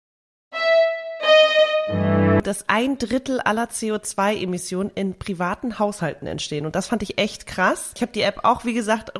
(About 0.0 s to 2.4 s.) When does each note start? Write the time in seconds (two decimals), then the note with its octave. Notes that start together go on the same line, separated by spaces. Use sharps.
0.54 E5
1.23 D#5
1.91 G2 E3 A3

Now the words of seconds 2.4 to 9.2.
dass ein Drittel aller CO2-Emissionen in privaten Haushalten entstehen. Und das fand ich echt krass. Ich habe die App auch, wie gesagt,